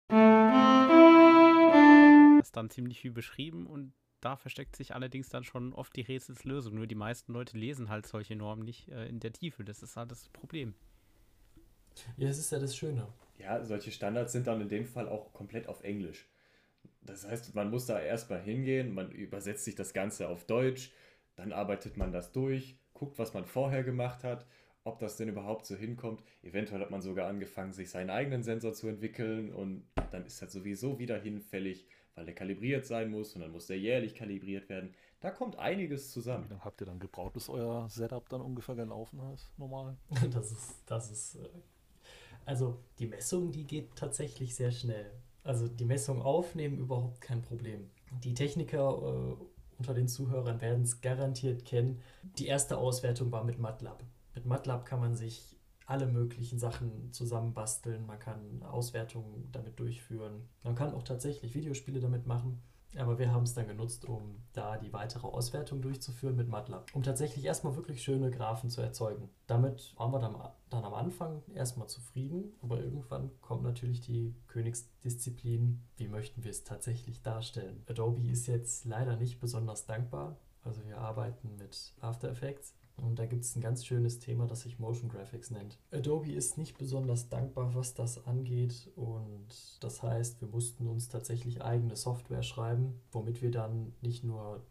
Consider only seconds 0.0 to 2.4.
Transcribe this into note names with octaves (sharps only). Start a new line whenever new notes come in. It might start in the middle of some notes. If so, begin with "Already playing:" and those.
A3
C4
E4
D4